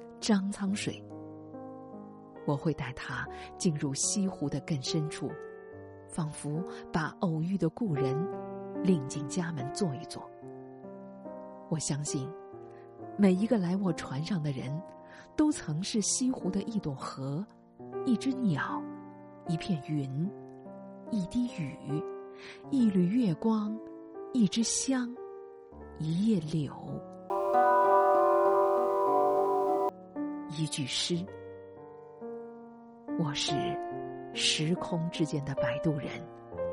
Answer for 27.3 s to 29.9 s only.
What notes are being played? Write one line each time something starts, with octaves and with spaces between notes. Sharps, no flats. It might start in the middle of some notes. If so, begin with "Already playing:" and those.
Already playing: G3 F4
B3
G3
F4
G3
B3
D3
G3
E4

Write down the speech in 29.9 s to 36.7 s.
一句诗。我是时空之间的摆渡人，